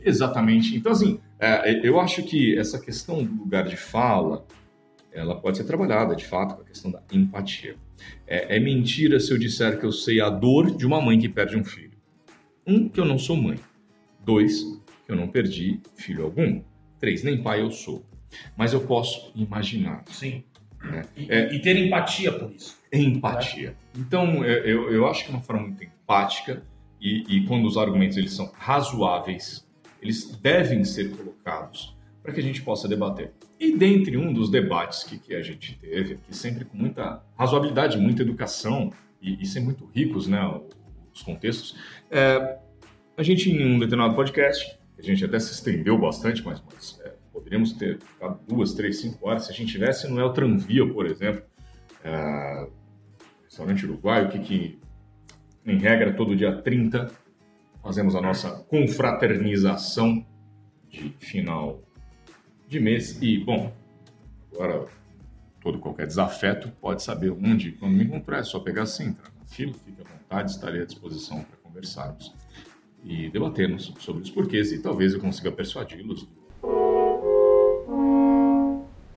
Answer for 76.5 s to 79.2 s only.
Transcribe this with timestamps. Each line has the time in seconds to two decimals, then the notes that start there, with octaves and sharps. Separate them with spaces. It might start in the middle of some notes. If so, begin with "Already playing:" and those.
76.64 A3 B3 F#4 G#4 A#4 B4
77.21 F#3 G#4 C5
77.88 A#3 C#4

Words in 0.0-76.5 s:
Exatamente. Então, assim, é, eu acho que essa questão do lugar de fala, ela pode ser trabalhada, de fato, com a questão da empatia. É, é, mentira se eu disser que eu sei a dor de uma mãe que perde um filho. Um, que eu não sou mãe. Dois, que eu não perdi filho algum. Três, nem pai eu sou. Mas eu posso imaginar. Sim. Né? E, é, e, ter empatia por isso. Empatia. Né? Então, é, eu, eu acho que é uma forma muito empática e, e quando os argumentos eles são razoáveis, eles devem ser colocados para que a gente possa debater. E dentre um dos debates que, que a gente teve, que sempre com muita razoabilidade, muita educação e, e ser muito ricos, né, os contextos, é, a gente em um determinado podcast, a gente até se estendeu bastante, mas, mas é, poderíamos ter ficado duas, três, cinco horas se a gente tivesse no El Tranvia, por exemplo, é, restaurante uruguaio, que, que em regra todo dia 30 fazemos a nossa confraternização de final de mês. E, bom, agora todo qualquer desafeto pode saber onde, quando me encontrar, é só pegar assim, entrar na fila, fique à vontade, estarei à disposição para conversarmos e debatermos sobre os porquês e talvez eu consiga persuadi-los do,